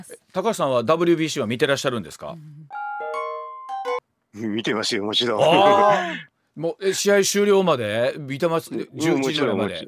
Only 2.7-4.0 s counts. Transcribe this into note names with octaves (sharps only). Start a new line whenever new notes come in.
G5 G#5 F6
A#4 D#5
C6 C#6
G5
B4 F#5 A5 C6